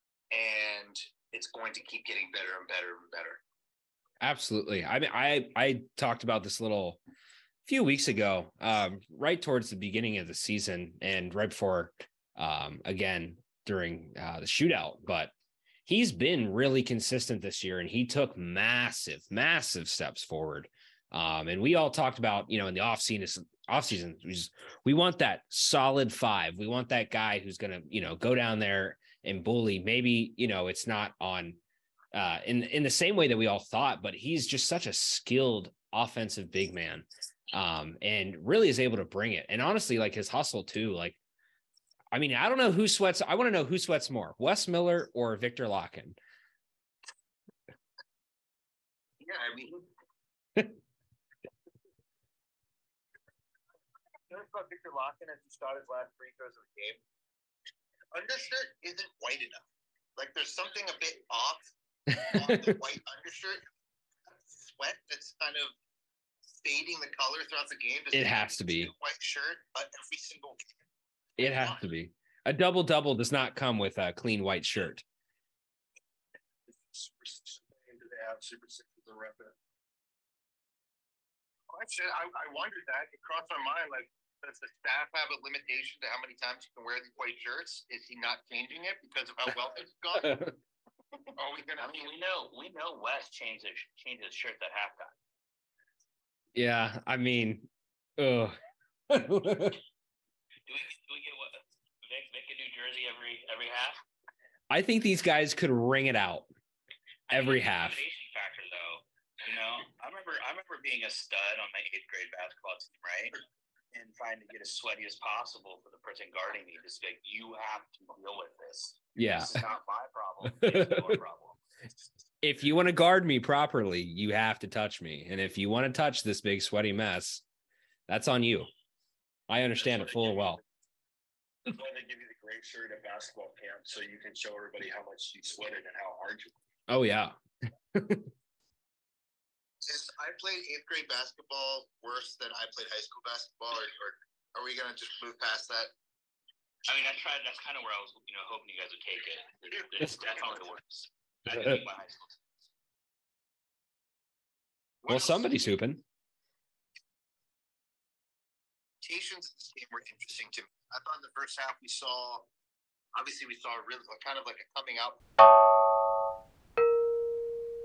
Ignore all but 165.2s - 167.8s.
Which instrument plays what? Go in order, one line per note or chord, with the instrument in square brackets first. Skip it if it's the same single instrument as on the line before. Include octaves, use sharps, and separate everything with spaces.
[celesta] C#5 E5 G5 A5 C#6 D#6
A#4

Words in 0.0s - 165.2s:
and it's going to keep getting better and better and better. Absolutely. I mean, I I talked about this little few weeks ago, um, right towards the beginning of the season, and right before, um, again during uh, the shootout. But he's been really consistent this year, and he took massive, massive steps forward. Um, and we all talked about, you know, in the off season, off season, we, just, we want that solid five. We want that guy who's going to, you know, go down there and bully. Maybe, you know, it's not on uh, in in the same way that we all thought, but he's just such a skilled offensive big man, um, and really is able to bring it. And honestly, like his hustle too. Like, I mean, I don't know who sweats. I want to know who sweats more, Wes Miller or Viktor Lakhin. Yeah, I mean, Notice about Viktor Lakhin as he shot his last free throws of the game. Undershirt isn't white enough. Like there's something a bit off on the white undershirt. Sweat that's kind of fading the color throughout the game. Does It has to be. White shirt, but every single game. It has to be a double double. Does not come with a clean white shirt. Superstition thing, Do they have superstitions to rep it? I said, I, I wondered that. It crossed my mind. Like, does the staff have a limitation to how many times you can wear these white shirts? Is he not changing it because of how well it's gone? Are we gonna? I mean, we know we know Wes changed his changed his shirts at halftime. Yeah, I mean, ugh. Do we do we get what Vic Vic in New Jersey every every half? I think these guys could ring it out every it's half. intimidation factor, though. You know, I remember I remember being a stud on my eighth grade basketball team, right? And trying to get as sweaty as possible for the person guarding me. Just like you have to deal with this. Yeah. This is not my problem. No problem. if you want to guard me properly, you have to touch me. And if you want to touch this big sweaty mess, that's on you. I understand it full well. That's why they give you the gray shirt at basketball camp so you can show everybody how much you sweated and how hard you. Oh yeah. Is I played eighth grade basketball worse than I played high school basketball, or, or are we gonna just move past that? I mean, I tried. That's kind of where I was, you know, hoping you guys would take it. It's definitely worse. I think my high school. Well, somebody's hooping. rotations in this game were interesting to me. I thought in the first half we saw, obviously we saw really kind of like a coming out